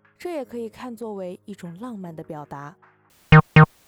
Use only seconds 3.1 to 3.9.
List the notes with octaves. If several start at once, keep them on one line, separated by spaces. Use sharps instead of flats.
D#3
D#3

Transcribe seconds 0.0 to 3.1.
这也可以看作为一种浪漫的表达。